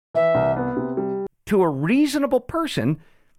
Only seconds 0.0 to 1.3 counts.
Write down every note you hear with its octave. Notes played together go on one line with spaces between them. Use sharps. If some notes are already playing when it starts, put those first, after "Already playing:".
E3 E5
C2
B3
C3
G3